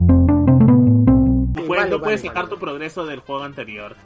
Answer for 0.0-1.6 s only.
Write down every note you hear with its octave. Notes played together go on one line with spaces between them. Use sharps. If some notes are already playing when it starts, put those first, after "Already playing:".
Already playing: F2
F1 C4
F1 D4
C3 C4
A3
A2 B3
A2
B1 C4
B1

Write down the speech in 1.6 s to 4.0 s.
No puedes, no puedes sacar tu progreso del juego anterior.